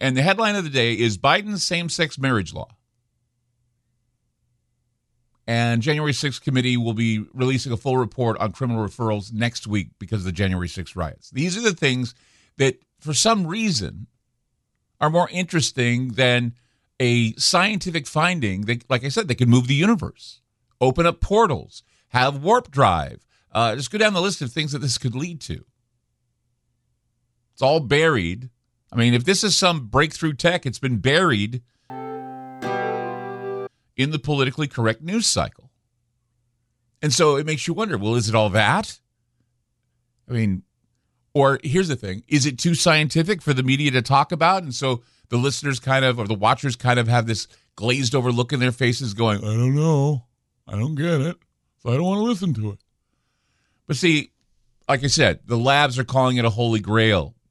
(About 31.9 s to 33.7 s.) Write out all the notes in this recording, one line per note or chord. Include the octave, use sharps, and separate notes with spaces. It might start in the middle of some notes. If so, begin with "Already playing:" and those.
Already playing: C3 A4
B2 G3 B3 G4
A4
F4
G4
G4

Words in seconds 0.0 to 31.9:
And the headline of the day is Biden's same sex marriage law. And January 6th committee will be releasing a full report on criminal referrals next week because of the January 6th riots. These are the things that, for some reason, are more interesting than a scientific finding that, like I said, they can move the universe, open up portals, have warp drive. Uh, just go down the list of things that this could lead to. It's all buried. I mean, if this is some breakthrough tech, it's been buried